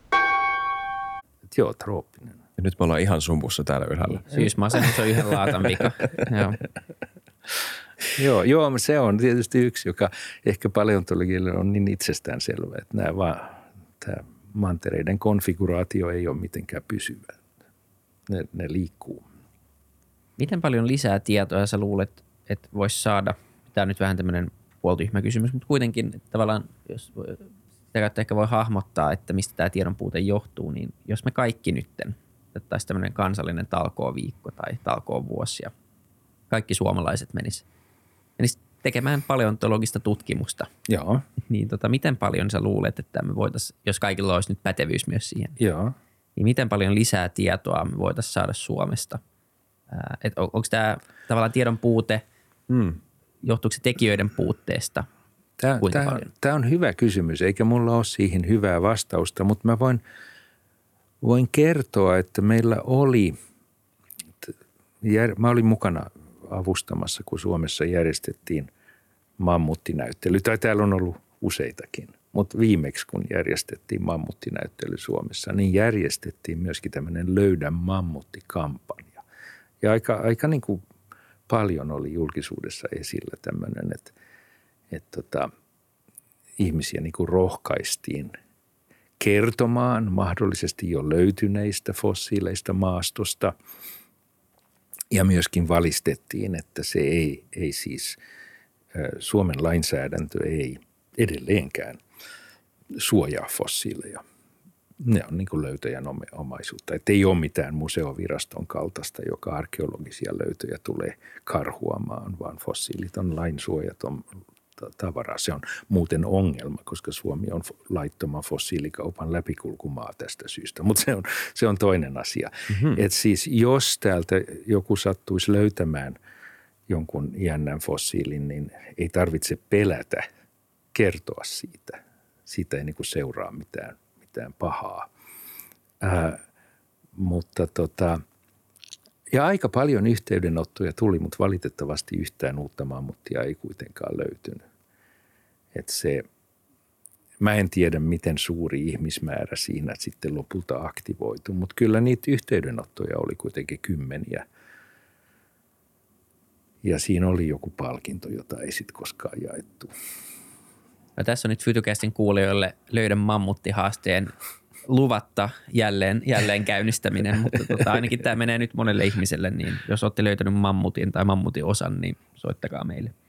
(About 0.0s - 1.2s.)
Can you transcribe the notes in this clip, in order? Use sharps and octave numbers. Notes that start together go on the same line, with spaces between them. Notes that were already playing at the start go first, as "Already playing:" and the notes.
G5 C#6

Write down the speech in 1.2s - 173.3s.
et joo, trooppinen. Ja nyt me ollaan ihan sumpussa täällä ylhäällä. Syysmasennus on yhden laatan vika. joo. joo, joo, se on tietysti yksi, joka ehkä paleontologille on niin itsestäänselvä, että nämä vaan, tämä mantereiden konfiguraatio ei ole mitenkään pysyvä. Ne, ne liikkuu. Miten paljon lisää tietoa sä luulet, että voisi saada? Tämä on nyt vähän tämmöinen puoltyhmä kysymys, mutta kuitenkin tavallaan, jos sitä kautta ehkä voi hahmottaa, että mistä tämä tiedon puute johtuu, niin jos me kaikki nytten otettaisiin tämmöinen kansallinen talkooviikko tai talkoovuosi ja kaikki suomalaiset menis, menis tekemään paleontologista tutkimusta. Joo. Niin tota, miten paljon sä luulet, että me voitaisiin, jos kaikilla olisi nyt pätevyys myös siihen, Joo. niin miten paljon lisää tietoa me voitaisiin saada Suomesta? Et on, onko tämä tavallaan tiedon puute, hmm. johtuuko se tekijöiden puutteesta? Tämä, tämä, tämä on hyvä kysymys, eikä mulla ole siihen hyvää vastausta, mutta mä voin, voin kertoa, että meillä oli, mä olin mukana avustamassa, kun Suomessa järjestettiin mammuttinäyttely, tai täällä on ollut useitakin, mutta viimeksi kun järjestettiin mammuttinäyttely Suomessa, niin järjestettiin myöskin tämmöinen Löydä mammuttikampanja. Ja aika, aika niin kuin paljon oli julkisuudessa esillä tämmöinen, että, että tota, ihmisiä niin kuin rohkaistiin kertomaan mahdollisesti jo löytyneistä fossiileista maastosta– ja myöskin valistettiin, että se ei, ei siis, Suomen lainsäädäntö ei edelleenkään suojaa fossiileja. Ne on niin kuin löytöjän omaisuutta. Että ei ole mitään museoviraston kaltaista, joka arkeologisia löytöjä tulee karhuamaan, vaan fossiilit on lainsuojaton tavaraa. Se on muuten ongelma, koska Suomi on laittoman fossiilikaupan läpikulkumaa tästä syystä, mutta se on, se on toinen asia. Mm-hmm. Et siis jos täältä joku sattuisi löytämään jonkun jännän fossiilin, niin ei tarvitse pelätä kertoa siitä. Siitä ei niin seuraa mitään, mitään pahaa. Ää, mutta tota, ja aika paljon yhteydenottoja tuli, mutta valitettavasti yhtään uutta mammuttia ei kuitenkaan löytynyt. Et se, mä en tiedä, miten suuri ihmismäärä siinä sitten lopulta aktivoitu, mutta kyllä niitä yhteydenottoja oli kuitenkin kymmeniä. Ja siinä oli joku palkinto, jota ei sitten koskaan jaettu. No tässä on nyt Fytycastin kuulijoille löydä mammuttihaasteen luvatta jälleen, jälleen käynnistäminen, mutta tota, ainakin tämä menee nyt monelle ihmiselle, niin jos olette löytänyt mammutin tai mammutin osan, niin soittakaa meille.